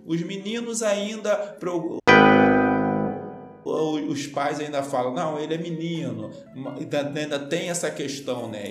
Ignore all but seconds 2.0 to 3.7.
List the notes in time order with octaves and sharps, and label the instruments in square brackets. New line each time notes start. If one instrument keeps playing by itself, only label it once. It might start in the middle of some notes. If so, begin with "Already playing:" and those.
[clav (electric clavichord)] G#1 B3 B4 G5